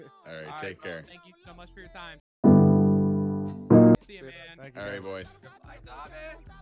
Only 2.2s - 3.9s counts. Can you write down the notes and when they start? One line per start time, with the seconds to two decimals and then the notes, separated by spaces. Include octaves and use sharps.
2.44 G2 D3 G3 B3 E4
3.70 A#2 F#3 A#3 D#4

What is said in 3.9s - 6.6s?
See you, man. Thank you. All right, boys. Bye, Thomas.